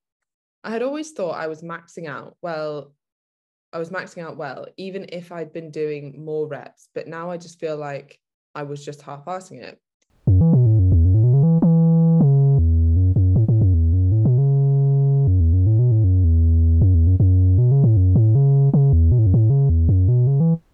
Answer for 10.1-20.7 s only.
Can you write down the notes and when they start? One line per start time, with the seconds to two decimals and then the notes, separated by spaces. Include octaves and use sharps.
10.27 F#2
10.41 E3
10.53 B2
10.66 A2
10.79 F#2
10.92 E2
11.05 F#2
11.14 A2
11.24 B2
11.34 C#3
11.43 E3
11.62 E3
12.21 C#3
12.59 E2
12.96 F#2
13.16 F#2
13.36 A2
13.48 A2
13.61 F#2
13.74 E2
13.93 F#2
14.12 A2
14.25 B2
14.38 C#3
15.27 F#2
15.40 E2
15.53 F#2
15.67 A2
15.79 B2
15.91 A2
16.04 F#2
16.24 E2
16.81 F#2
16.95 E2
17.07 F#2
17.20 F#2
17.58 B2
17.71 C#3
17.84 A2
17.97 F#2
18.16 A2
18.35 C#3
18.74 C#3
18.93 E2
19.12 B2
19.19 A2
19.27 F#2
19.34 A2
19.50 C#3
19.69 E2
19.89 F#2
20.08 B2
20.27 C#3
20.40 E3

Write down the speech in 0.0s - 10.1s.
I had always thought I was maxing out. Well, I was maxing out well, even if I'd been doing more reps, but now I just feel like I was just half assing it.